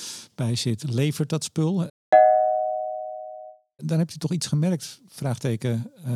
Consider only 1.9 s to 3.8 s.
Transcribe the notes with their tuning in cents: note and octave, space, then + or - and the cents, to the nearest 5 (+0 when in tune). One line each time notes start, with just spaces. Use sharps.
D#5 +5 F#5 +0